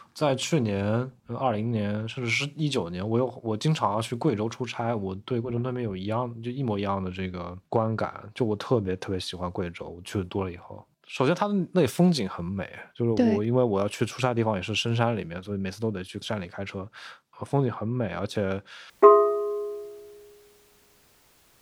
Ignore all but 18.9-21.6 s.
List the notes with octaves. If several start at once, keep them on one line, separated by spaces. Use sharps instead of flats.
F4 G#4 E5 C6 D#6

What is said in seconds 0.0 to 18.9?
在去年二零年，甚至是一九年，我有我经常要去贵州出差，我对贵州那边有一样就一模一样的这个观感，就我特别特别喜欢贵州。我去的多了以后。首先，它的那里风景很美，就是我因为我要去出差的地方也是深山里面，所以每次都得去山里开车，风景很美，而且